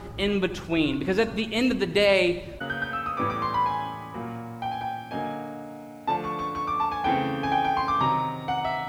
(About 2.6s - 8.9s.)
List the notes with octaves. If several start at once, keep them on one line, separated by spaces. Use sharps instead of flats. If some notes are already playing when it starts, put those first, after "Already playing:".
Already playing: C#3 F#3 A#3 C#4 F#6
G6
G6
E6
D#6
A2 E3 G3 B3 D6
D6
C6
B5
G#5
A#2 F#3 A#3
G5
G#5
G5
D3 F#3 A#3 D#4 G#5
D3 F3 A3 D4 A5
C#6
C#6
C#6
D6
A5
G#5
C#3 E3 A3 C4 G5
G#5
G5
G5
C6
D6
C3 D#3 F#3 A#5
F#5
E5